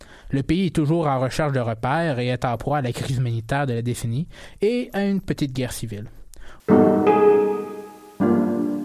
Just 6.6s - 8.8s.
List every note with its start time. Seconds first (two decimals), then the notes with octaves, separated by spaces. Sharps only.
6.69 G3 B3 D#4 F#4 A4
7.07 G#4
8.20 G3 A#3 D4 F4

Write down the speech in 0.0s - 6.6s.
Le pays est toujours en recherche de repères et est en proie à la crise humanitaire de la décennie et à une petite guerre civile.